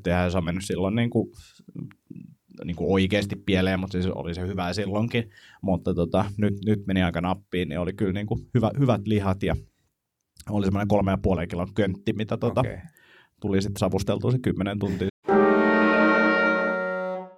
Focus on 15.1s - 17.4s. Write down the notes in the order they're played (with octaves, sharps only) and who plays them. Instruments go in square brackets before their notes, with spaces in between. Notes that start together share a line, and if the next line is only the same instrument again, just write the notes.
[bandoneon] F#3 [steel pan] G#3 G4 [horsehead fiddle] A3 D#4 [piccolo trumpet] A#4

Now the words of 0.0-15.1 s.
tehdä ja se on mennyt silloin niin kuin, niin kuin oikeasti pieleen, mutta siis oli se hyvä silloinkin. Mutta tota, nyt, nyt meni aika nappiin, niin oli kyllä niin kuin hyvä, hyvät lihat ja oli semmoinen kolme ja puolen kilon köntti, mitä tota, okay. tuli sitten savusteltua se kymmenen tuntia,